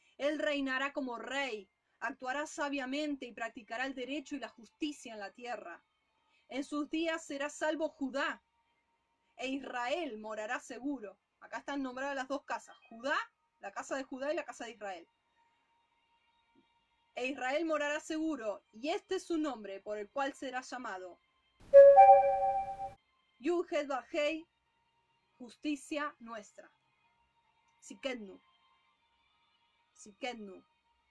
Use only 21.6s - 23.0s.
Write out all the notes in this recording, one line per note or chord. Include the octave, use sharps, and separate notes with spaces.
C#5
G5